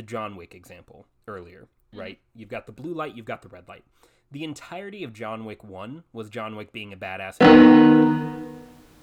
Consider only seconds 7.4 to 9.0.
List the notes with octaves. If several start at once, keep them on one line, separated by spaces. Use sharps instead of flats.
D#3 F#3 B3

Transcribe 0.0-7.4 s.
the john wick example earlier mm-hmm. right? You've got the blue light you've got the red light the entirety of john wick 1 was john wick being a badass